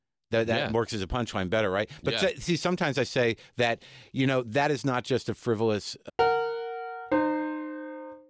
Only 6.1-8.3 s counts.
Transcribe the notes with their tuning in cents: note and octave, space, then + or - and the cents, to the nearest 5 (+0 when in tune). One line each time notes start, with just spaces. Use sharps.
A#4 -15 F#5 +0
D#4 -30 C5 +0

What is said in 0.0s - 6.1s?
That, that Yeah. works as a punchline better, right? But Yeah. se- see, sometimes I say that you know that is not just a frivolous, uh,